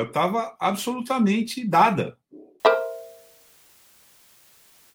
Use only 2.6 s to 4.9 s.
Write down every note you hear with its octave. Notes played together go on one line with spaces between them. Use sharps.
A#4 C5 E5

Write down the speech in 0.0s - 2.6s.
estava absolutamente dada.